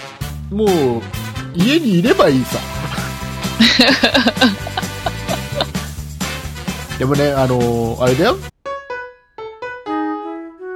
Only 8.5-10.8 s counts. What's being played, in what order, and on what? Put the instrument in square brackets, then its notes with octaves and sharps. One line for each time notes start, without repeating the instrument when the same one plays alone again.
[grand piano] C#5
B4
A4
B4
[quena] D#4 [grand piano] G#4
[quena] E4
F#4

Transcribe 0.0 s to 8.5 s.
もう家にいればいいさ。でもねあのあれだよ。